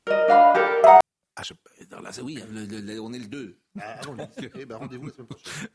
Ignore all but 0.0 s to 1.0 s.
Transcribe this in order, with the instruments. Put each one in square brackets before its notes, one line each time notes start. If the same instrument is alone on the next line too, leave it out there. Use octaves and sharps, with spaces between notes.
[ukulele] A#4 D#5
D4 F5 B5
G4 A4 A#4
[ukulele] G#4 F#5 [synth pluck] E5 A#5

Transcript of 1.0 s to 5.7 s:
Ah, je- dans la- oui, le- le- le- on est le 2. Ah, bon, eh ben, rendez-vous la semaine prochaine.